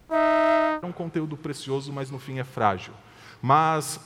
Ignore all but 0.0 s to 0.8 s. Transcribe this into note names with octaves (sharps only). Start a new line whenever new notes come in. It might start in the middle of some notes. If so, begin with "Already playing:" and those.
D#4 E5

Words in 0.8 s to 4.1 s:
um conteúdo precioso, mas no fim é frágil. Mas